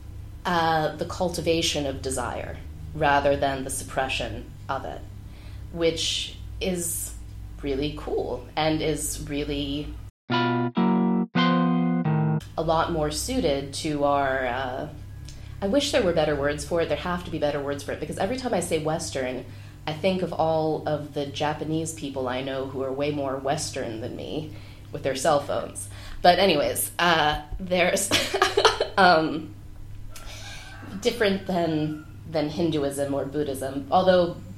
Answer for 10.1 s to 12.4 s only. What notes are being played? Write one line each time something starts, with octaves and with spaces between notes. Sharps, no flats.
B2 F4 B5
F#3 A#3 E4
F3 B3 B4 C5 A5 C6
A2 D#3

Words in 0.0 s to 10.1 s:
uh, the cultivation of desire rather than the suppression of it, which is really cool and is really